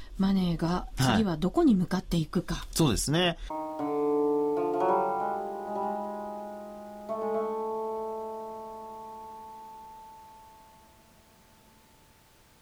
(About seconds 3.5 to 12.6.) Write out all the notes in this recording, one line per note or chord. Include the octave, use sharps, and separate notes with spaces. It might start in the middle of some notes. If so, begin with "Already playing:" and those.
Already playing: D#3
D3
F3
F3
F#3
G3
G#3
G#3
G3
G#3
A3
G#3
A3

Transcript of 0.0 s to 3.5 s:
マネーが次はどこに向かっていくか。はい、そうですね。